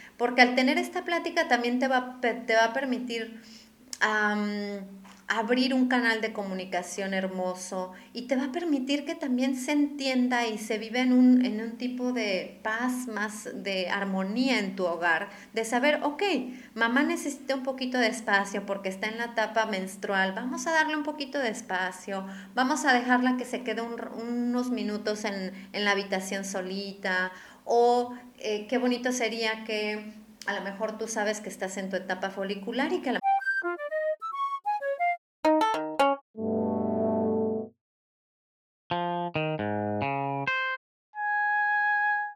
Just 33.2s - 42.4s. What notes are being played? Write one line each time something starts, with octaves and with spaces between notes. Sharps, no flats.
G5
G6
F4
D5
D#5
E6
C#6
G#5
C#5
F5
D#4
A4
D#3
C#4
G2 B2 A3
F3
D#3
G#2
C#3
C5
G#5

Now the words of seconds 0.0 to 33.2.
porque al tener esta plática también te va, te va a permitir abrir un canal de comunicación hermoso y te va a permitir que también se entienda y se vive en un, en un tipo de paz, más de armonía en tu hogar, de saber, ok, mamá necesita un poquito de espacio porque está en la etapa menstrual, vamos a darle un poquito de espacio, vamos a dejarla que se quede unos minutos en, en, la habitación solita, o eh, qué bonito sería que a lo mejor tú sabes que estás en tu etapa folicular y que a lo